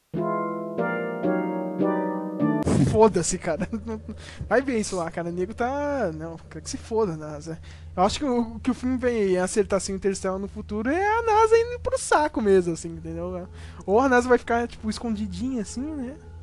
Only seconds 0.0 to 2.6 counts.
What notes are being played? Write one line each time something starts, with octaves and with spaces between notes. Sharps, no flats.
E3 G#3 E4 F4
F3 A#3 G4 A#4 D5 F5
F#3 D#4 G4 C#5 F5
F#3 G3 D#4 G4 B4 D5
D#3 A3 D4 D5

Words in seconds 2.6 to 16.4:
Foda-se, cara. Vai ver isso lá, cara. O nego tá. Não, quer que se foda, NASA. Eu acho que o que o filme vem acertar assim, Interstellar no futuro é a NASA indo pro saco mesmo, assim, entendeu? Ou a NASA vai ficar, tipo, escondidinha assim, né?